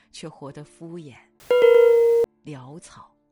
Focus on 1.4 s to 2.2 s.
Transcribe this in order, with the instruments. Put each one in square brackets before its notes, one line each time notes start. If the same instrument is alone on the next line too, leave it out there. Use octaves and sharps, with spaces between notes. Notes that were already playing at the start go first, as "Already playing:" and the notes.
[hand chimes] B4
A#4
A#4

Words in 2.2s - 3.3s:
潦草、